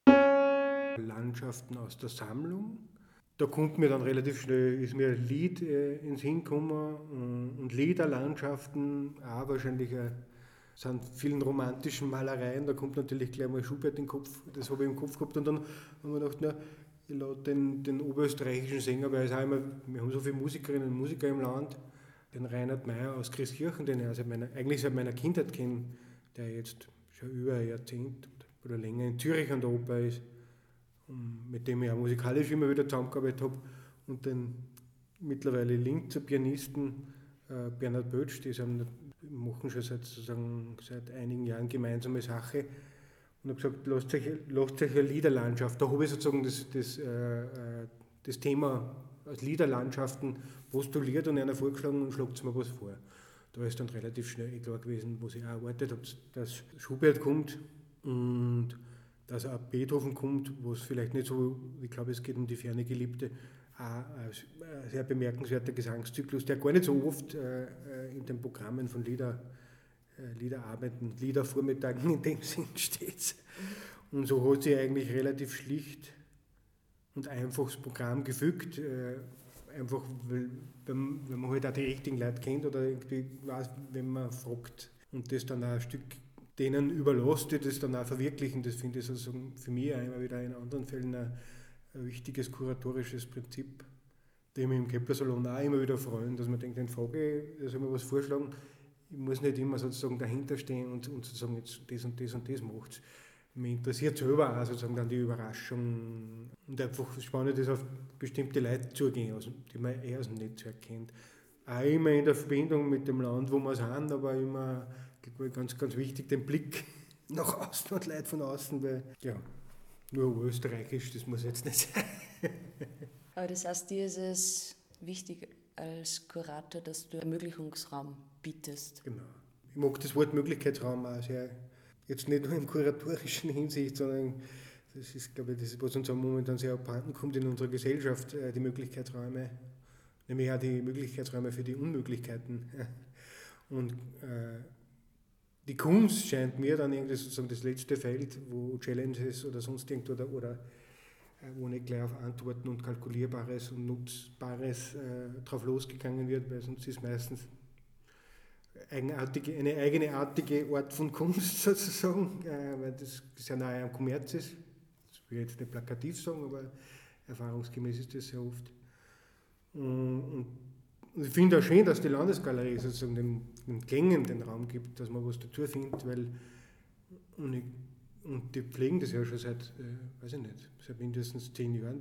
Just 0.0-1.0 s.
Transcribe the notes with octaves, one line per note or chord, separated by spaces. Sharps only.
C#4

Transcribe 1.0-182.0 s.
Landschaften aus der Sammlung. Da kommt mir dann relativ schnell, ist mir ein Lied äh, ins Hinkommen und Liederlandschaften, auch wahrscheinlich äh, sind vielen romantischen Malereien, da kommt natürlich gleich mal Schubert in den Kopf, das habe ich im Kopf gehabt. Und dann haben wir gedacht, na, ich lade den, den oberösterreichischen Sänger, weil es auch immer, wir haben so viele Musikerinnen und Musiker im Land, den Reinhard Meyer aus Christkirchen, den ich seit meiner, eigentlich seit meiner Kindheit kenne, der jetzt schon über ein Jahrzehnt oder länger in Zürich an der Oper ist mit dem ich auch musikalisch immer wieder zusammengearbeitet habe. Und den mittlerweile Linzer Pianisten äh, Bernhard Bötsch, die haben, machen schon seit, sozusagen, seit einigen Jahren gemeinsame Sache. Und habe gesagt, lasst euch, lasst euch eine Liederlandschaft. Da habe ich sozusagen das, das, äh, äh, das Thema als Liederlandschaften postuliert und einer vorgeschlagen und schlagt mir was vor. Da ist dann relativ schnell klar gewesen, was ich auch erwartet habe, dass Schubert kommt und dass auch Beethoven kommt, wo es vielleicht nicht so, ich glaube, es geht um die ferne Geliebte, ein sehr bemerkenswerter Gesangszyklus, der gar nicht so oft äh, äh, in den Programmen von Lieder, äh, Liederarbeiten, Liedervormittagen in dem Sinn steht. Und so hat sich eigentlich relativ schlicht und einfach das Programm gefügt. Einfach, weil, wenn man halt auch die richtigen Leute kennt oder irgendwie weiß, wenn man fragt, und das dann auch ein Stück denen überlässt, die das dann auch verwirklichen. Das finde ich sozusagen für mich auch immer wieder in anderen Fällen ein, ein wichtiges kuratorisches Prinzip, dem mich im Kepler-Salon auch immer wieder freuen, dass man denkt, in Frage, da soll man was vorschlagen, ich muss nicht immer sozusagen dahinter stehen und, und sozusagen jetzt das und das und das macht. Mich interessiert selber auch sozusagen dann die Überraschung und einfach spannend ist, auf bestimmte Leute zugehen, die man eher aus dem Netzwerk kennt. Auch immer in der Verbindung mit dem Land, wo wir sind, aber immer ganz, ganz wichtig, den Blick nach außen und Leute von außen, weil ja, nur österreichisch, das muss jetzt nicht sein. Aber das heißt, dir ist es wichtig als Kurator, dass du Ermöglichungsraum bietest. Genau. Ich mag das Wort Möglichkeitsraum auch sehr. Jetzt nicht nur in kuratorischen Hinsicht, sondern das ist, glaube ich, das ist, was uns momentan sehr abhanden kommt in unserer Gesellschaft, äh, die Möglichkeitsräume, nämlich auch die Möglichkeitsräume für die Unmöglichkeiten. Und äh, die Kunst scheint mir dann irgendwie sozusagen das letzte Feld, wo Challenges oder sonst irgendwo oder, oder äh, wo nicht gleich auf Antworten und Kalkulierbares und Nutzbares äh, drauf losgegangen wird, weil sonst ist meistens eigenartige, eine eigenartige Art von Kunst sozusagen, äh, weil das sehr nahe am Kommerz ist. Das will ich jetzt nicht plakativ sagen, aber erfahrungsgemäß ist das sehr oft. Und und ich finde auch schön, dass die Landesgalerie sozusagen dem, dem Gängen den Raum gibt, dass man was dazu findet, weil und, ich, und die pflegen das ja schon seit, äh, weiß ich nicht, seit mindestens zehn Jahren,